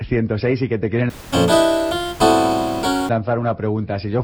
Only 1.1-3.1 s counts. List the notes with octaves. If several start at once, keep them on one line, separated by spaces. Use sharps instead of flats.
F2 A#2 C4 C#4
D4 E4 G4 B4 D#5 E5
F4
A2 G3 B3 C4 F#4 A4
C#4 F#4 A#4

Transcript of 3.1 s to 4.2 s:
lanzar una pregunta. Si yo